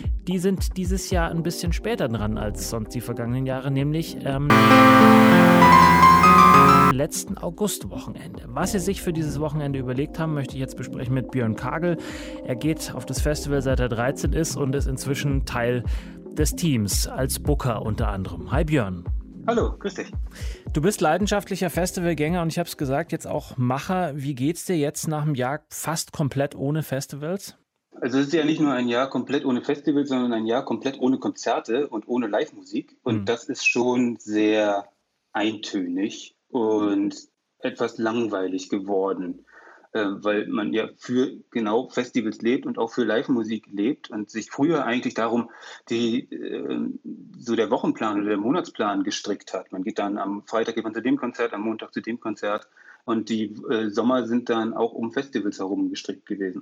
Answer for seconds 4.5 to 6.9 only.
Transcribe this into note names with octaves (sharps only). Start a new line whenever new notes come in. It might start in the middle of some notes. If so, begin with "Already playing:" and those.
Already playing: A2 C3 D6
C4
A3
F3
E2 B5
C6
B5
E2
C6
F#3 D#6
D6
C#3 D#6
E6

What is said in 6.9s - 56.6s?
letzten Augustwochenende. Was sie sich für dieses Wochenende überlegt haben, möchte ich jetzt besprechen mit Björn Kagel. Er geht auf das Festival seit er 13 ist und ist inzwischen Teil des Teams als Booker unter anderem. Hi Björn. Hallo, grüß dich. Du bist leidenschaftlicher Festivalgänger und ich habe es gesagt, jetzt auch Macher. Wie geht's dir jetzt nach einem Jahr fast komplett ohne Festivals? Also es ist ja nicht nur ein Jahr komplett ohne Festivals, sondern ein Jahr komplett ohne Konzerte und ohne Live-Musik. Und mhm. das ist schon sehr eintönig und etwas langweilig geworden weil man ja für genau Festivals lebt und auch für Live-Musik lebt und sich früher eigentlich darum die, äh, so der Wochenplan oder der Monatsplan gestrickt hat. Man geht dann am Freitag geht man zu dem Konzert, am Montag zu dem Konzert und die äh, Sommer sind dann auch um Festivals herum gestrickt gewesen.